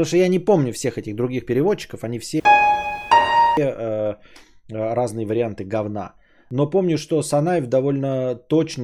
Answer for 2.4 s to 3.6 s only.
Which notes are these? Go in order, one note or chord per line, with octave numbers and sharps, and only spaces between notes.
G#5
A#5